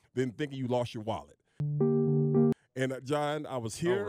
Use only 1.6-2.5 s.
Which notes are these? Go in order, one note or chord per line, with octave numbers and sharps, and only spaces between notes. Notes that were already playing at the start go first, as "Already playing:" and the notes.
Already playing: D3
A#3 G4
D3
A#3 G4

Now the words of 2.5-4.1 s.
And uh, John, I was here.